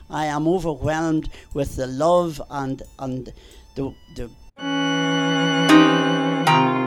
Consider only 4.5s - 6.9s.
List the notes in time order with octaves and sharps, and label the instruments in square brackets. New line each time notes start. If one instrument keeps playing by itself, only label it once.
[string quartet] E3 C#4 F#6
[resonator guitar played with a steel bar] C4 D#4 G4
[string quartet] C3 F4 [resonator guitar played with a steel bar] D#3 G5 A#5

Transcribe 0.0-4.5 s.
I am overwhelmed with the love and and the the